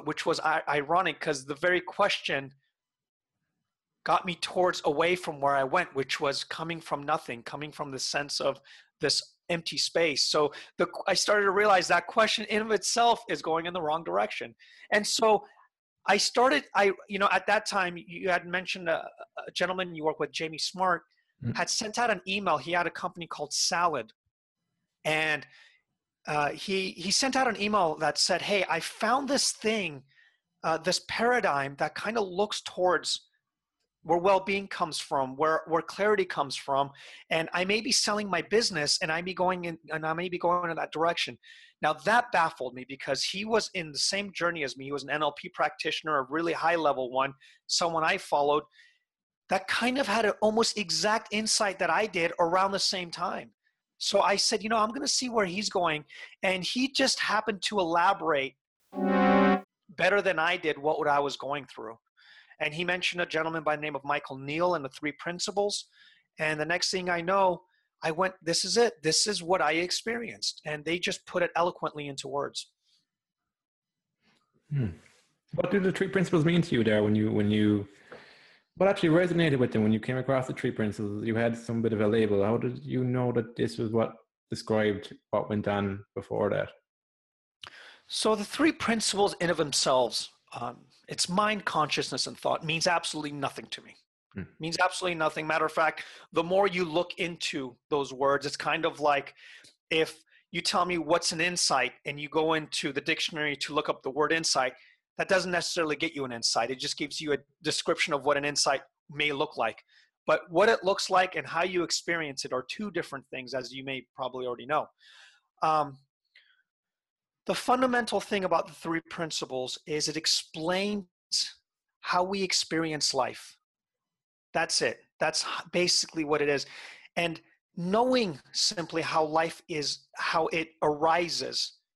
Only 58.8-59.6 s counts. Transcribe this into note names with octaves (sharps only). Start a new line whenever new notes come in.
G3 C4 C#4 F#4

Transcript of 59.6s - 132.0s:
better than i did what i was going through and he mentioned a gentleman by the name of Michael Neill and the three principles. And the next thing I know, I went, this is it. This is what I experienced. And they just put it eloquently into words. Hmm. What do the three principles mean to you there when you, when you, what actually resonated with them when you came across the three principles? You had some bit of a label. How did you know that this was what described what went on before that? So the three principles in of themselves um, it's mind, consciousness, and thought means absolutely nothing to me. Hmm. Means absolutely nothing. Matter of fact, the more you look into those words, it's kind of like if you tell me what's an insight and you go into the dictionary to look up the word insight, that doesn't necessarily get you an insight. It just gives you a description of what an insight may look like. But what it looks like and how you experience it are two different things, as you may probably already know. Um, the fundamental thing about the three principles is it explains how we experience life. That's it. That's basically what it is. And knowing simply how life is, how it arises